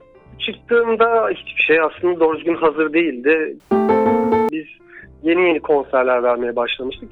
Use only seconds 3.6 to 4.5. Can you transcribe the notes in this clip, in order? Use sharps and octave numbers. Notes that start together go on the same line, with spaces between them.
A3 G4
C4 A4
A#3 A4
A#3
A4